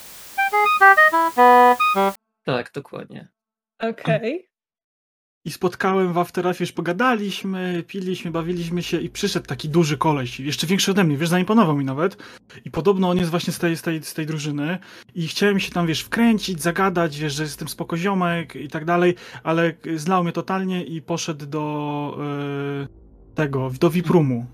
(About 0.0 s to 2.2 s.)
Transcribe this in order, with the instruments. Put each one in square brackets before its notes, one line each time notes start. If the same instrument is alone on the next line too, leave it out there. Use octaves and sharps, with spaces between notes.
[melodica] G5
G#4
D#6
G4
D#5
E4
B3
D#6
G3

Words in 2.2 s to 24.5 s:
Tak, dokładnie. Okej. I spotkałem w Afterlife, już pogadaliśmy, piliśmy, bawiliśmy się i przyszedł taki duży koleś, jeszcze większy ode mnie, wiesz, zaimponował mi nawet. I podobno on jest właśnie z tej, z tej, z tej drużyny i chciałem się tam, wiesz, wkręcić, zagadać, wiesz, że jestem spokoziomek i tak dalej, ale znał mnie totalnie i poszedł do e, tego, do VIP-roomu.